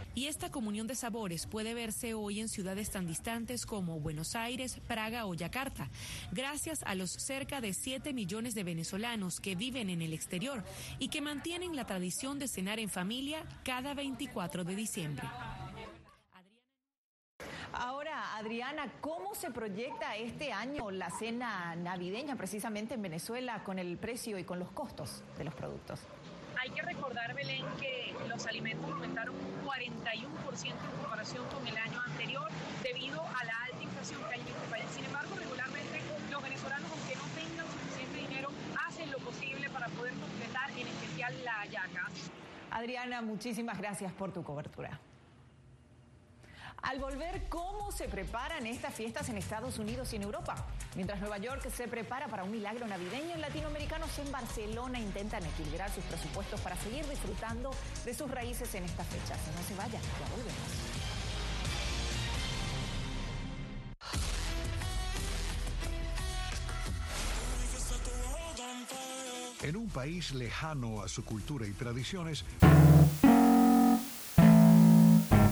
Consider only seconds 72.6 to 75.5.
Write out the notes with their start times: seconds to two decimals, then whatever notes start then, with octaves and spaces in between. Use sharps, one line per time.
72.62 E2 D3 E3
73.24 A#3 B3 C#4
74.38 E3 A3
75.31 F#1 G#2